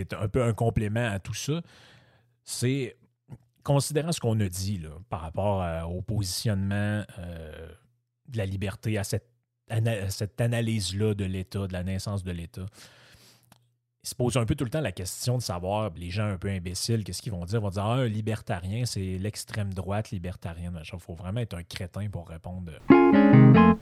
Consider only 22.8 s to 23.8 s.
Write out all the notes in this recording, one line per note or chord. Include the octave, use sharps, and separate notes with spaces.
C#4 F4 A4 G#5
G#3 C#4 D4 G#4
C3 D#3 G#3
F2 A3 A#3 D#4 G#5 C6